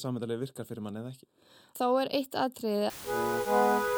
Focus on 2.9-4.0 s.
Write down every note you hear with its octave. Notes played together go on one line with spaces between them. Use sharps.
A#2 G#4 B4
G#3 B3 G#4 B4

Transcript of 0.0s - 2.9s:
samhættilega virkar fyrir mann eða ekki? Þá er eitt aðtriði